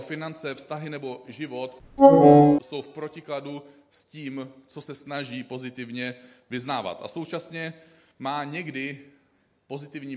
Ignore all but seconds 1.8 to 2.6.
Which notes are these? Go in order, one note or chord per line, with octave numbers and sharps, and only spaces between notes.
C#4
E3
D3